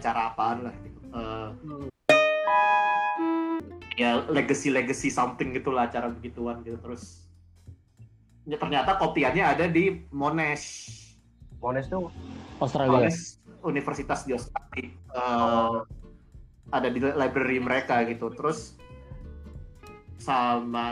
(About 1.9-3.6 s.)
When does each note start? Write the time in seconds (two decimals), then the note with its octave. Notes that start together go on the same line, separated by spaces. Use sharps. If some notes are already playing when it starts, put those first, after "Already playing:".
2.09 D#5
2.47 G#5 B5
3.17 E4